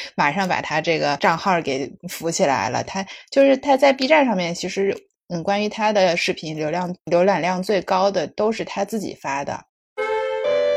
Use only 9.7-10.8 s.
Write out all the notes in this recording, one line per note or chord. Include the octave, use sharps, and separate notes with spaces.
A4 C5
C3 G#3 C4 B4 D5